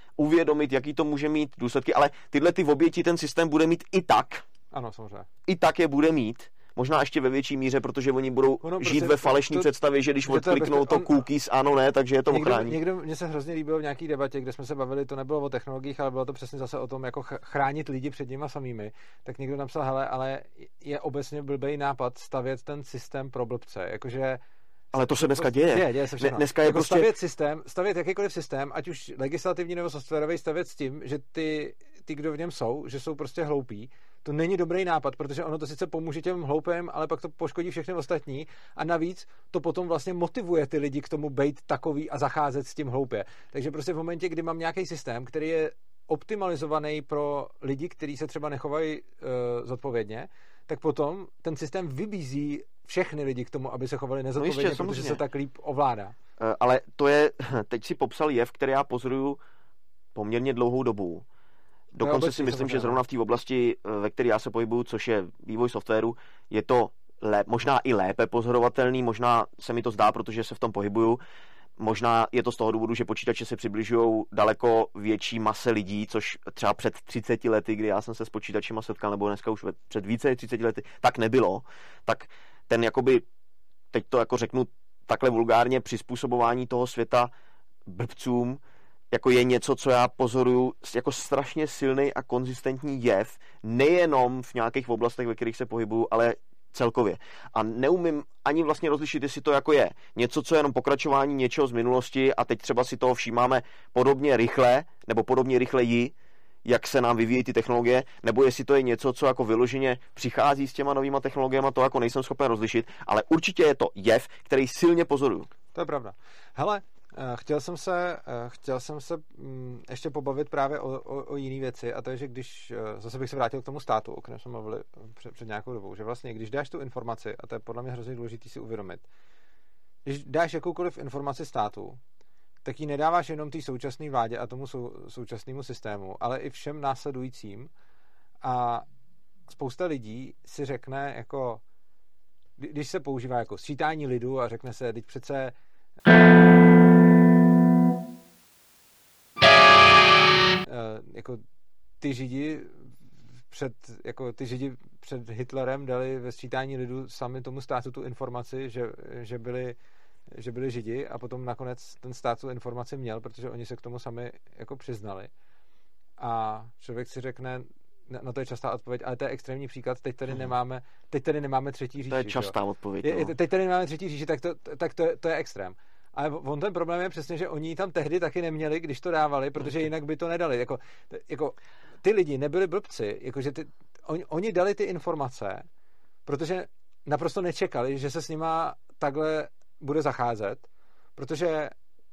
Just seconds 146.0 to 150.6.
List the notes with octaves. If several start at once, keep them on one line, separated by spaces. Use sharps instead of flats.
F3 A3 B3
F#3 G#4 C#5 D5 E5 F5 G#5 D6